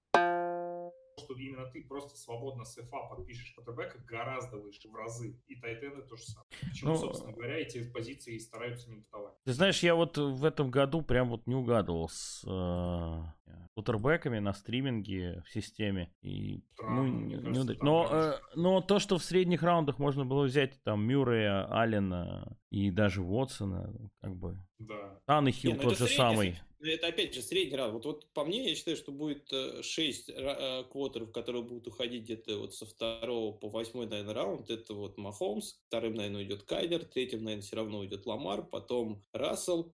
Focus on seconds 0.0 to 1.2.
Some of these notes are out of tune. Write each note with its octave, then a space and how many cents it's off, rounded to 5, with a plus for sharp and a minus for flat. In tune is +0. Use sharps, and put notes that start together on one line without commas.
F3 -5